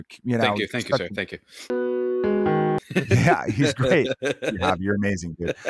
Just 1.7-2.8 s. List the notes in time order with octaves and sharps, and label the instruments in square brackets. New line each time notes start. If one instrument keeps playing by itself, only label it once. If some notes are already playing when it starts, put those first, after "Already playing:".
Already playing: [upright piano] B3 [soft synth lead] F#4
[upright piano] G#3
D#3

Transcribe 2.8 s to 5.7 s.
yeah, he's great. Javi, you're amazing, dude.